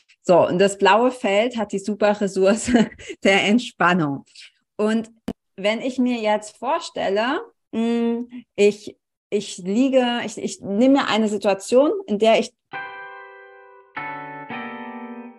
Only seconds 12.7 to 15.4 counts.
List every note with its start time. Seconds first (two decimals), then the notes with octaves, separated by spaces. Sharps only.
12.73 G4 B4 C5 G5
13.97 D3 C#4 F#4 A4 B4
14.50 A#3 B3 G4 A4 D5 D#5